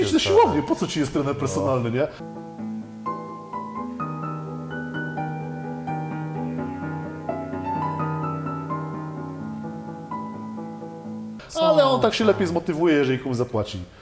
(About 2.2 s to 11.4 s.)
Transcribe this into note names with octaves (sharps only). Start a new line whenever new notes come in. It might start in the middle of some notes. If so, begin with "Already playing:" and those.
Already playing: A2 E3
E3
A2
A2
E3 C6
E3
A2 B5
E2 C6
D#3 D#6
D#3 E6
E2
E2 F#6
D#3 F#6
D#3 G5
E2
E2
D#3 G5
D#3
E2
F#2
D#3
D#3
F#2 E5
F#2
A5
D#3
B5
D#3 D#6
F#2 E6
F#2 E6
D#3 C6
D#3
F#2
A2
E3
E3
A2 B5
A2
E3
E3
A2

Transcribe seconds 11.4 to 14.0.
Ale on tak się lepiej zmotywuje, jeżeli komuś zapłaci.